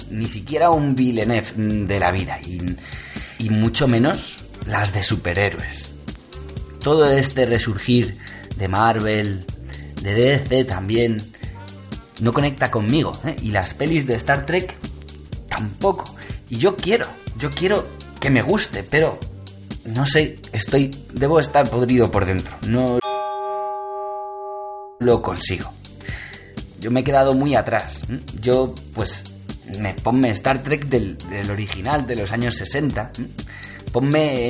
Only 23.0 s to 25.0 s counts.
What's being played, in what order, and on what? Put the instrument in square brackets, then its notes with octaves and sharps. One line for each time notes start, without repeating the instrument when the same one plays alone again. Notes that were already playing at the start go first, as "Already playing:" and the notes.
[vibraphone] G4 D#5 G#5 D6